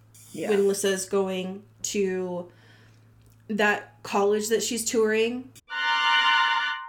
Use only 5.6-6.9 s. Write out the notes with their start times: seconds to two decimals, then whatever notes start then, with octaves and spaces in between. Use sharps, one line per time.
5.74 A#5 C6 D6 F6 F#6 A6